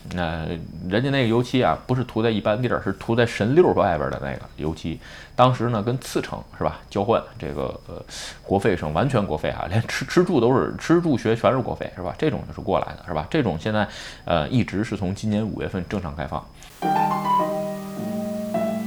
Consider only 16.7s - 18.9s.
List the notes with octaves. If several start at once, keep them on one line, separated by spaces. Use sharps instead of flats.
D#3 G3 G5
A5
C6
B5
D#3 G3 D#5
A2 G3
A2 G3 E5